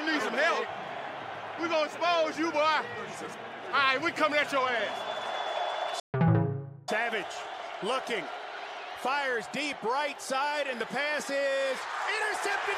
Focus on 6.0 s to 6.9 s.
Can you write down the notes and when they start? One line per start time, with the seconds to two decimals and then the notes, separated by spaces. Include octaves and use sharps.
6.14 C3
6.21 E3
6.28 A2
6.35 C#3